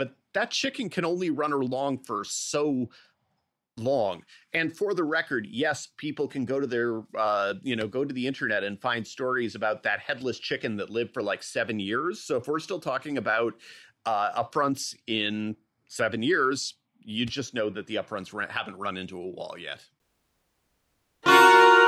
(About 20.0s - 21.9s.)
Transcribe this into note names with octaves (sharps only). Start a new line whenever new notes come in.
F4 F#4 A#4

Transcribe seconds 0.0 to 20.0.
that chicken can only run along for so long. And for the record, yes, people can go to their, uh, you know, go to the internet and find stories about that headless chicken that lived for like seven years. So if we're still talking about uh, upfronts in seven years, you just know that the upfronts haven't run into a wall yet.